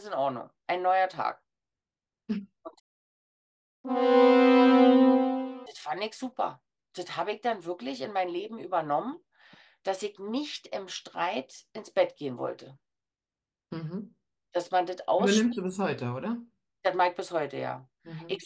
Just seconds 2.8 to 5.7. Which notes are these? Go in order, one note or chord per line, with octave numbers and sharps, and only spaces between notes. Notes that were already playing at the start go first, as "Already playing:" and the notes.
B3 C4